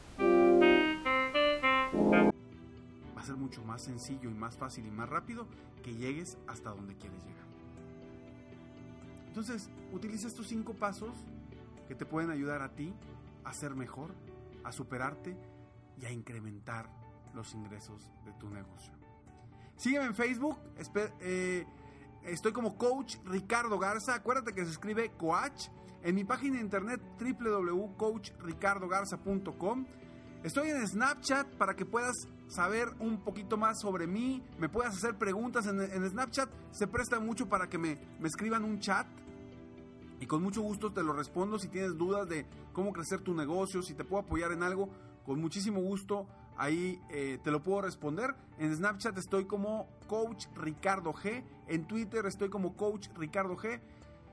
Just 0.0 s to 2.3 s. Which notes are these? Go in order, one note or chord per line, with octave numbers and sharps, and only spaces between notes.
G3 C4 F4 G4
D#4
C4
D4
C4
F2 D#3 G#3 D4
F3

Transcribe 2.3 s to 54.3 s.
va a ser mucho más sencillo y más fácil y más rápido que llegues hasta donde quieres llegar. Entonces, utiliza estos cinco pasos que te pueden ayudar a ti a ser mejor, a superarte y a incrementar los ingresos de tu negocio. Sígueme en Facebook, eh, estoy como Coach Ricardo Garza. Acuérdate que se escribe Coach. En mi página de internet www.coachricardogarza.com. Estoy en Snapchat para que puedas saber un poquito más sobre mí. Me puedas hacer preguntas en, en Snapchat. Se presta mucho para que me, me escriban un chat. Y con mucho gusto te lo respondo si tienes dudas de cómo crecer tu negocio, si te puedo apoyar en algo, con muchísimo gusto ahí eh, te lo puedo responder. En Snapchat estoy como Coach Ricardo G, en Twitter estoy como Coach Ricardo G.